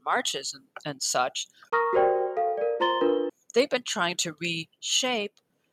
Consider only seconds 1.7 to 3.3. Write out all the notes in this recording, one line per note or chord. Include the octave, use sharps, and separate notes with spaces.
A#4 A#5 C#6 D#6 F6 A#6
F#4 G4 A#4 C5 D5 G5
A4 F5
A#4 D5
F4 C5 A#5 C6 A6 G7
D4 F4 A#4 B4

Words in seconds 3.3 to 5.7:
they've been trying to reshape